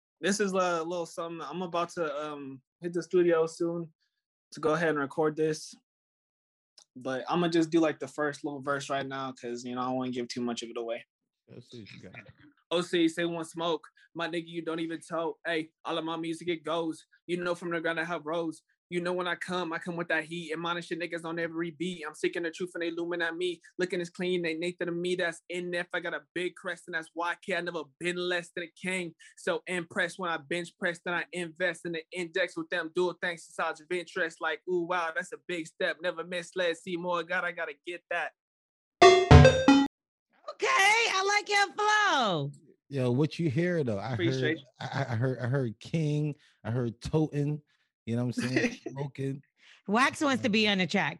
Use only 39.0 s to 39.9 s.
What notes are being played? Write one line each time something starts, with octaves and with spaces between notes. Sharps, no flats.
F#4 G4 F5
E2 G2 D3
C5
C#4